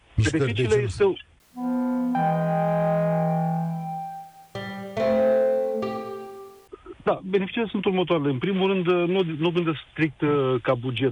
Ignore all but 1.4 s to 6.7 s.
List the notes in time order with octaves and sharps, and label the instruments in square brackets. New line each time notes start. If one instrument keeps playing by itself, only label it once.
[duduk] F3 [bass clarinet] B3
[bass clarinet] E3 [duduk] G#3 [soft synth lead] G5
[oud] G3
A3 C4
G4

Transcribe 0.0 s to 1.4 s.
mișcări de genul? Este,